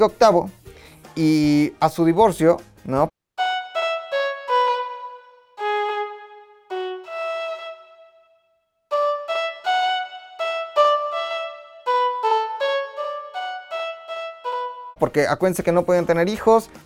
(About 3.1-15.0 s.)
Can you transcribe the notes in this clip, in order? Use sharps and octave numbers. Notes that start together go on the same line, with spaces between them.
F#5
E5
C#5
B4
G#4
F#4
E5
D5
E5
F#5
E5
D5
E5
B4
A4
C#5
D5
F#5
E5
E5
B4